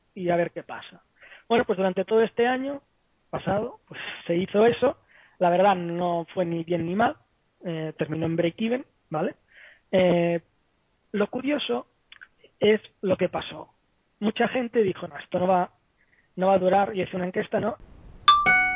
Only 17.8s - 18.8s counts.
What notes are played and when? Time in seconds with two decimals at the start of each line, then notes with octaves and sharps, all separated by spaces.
18.28 D6
18.46 F#5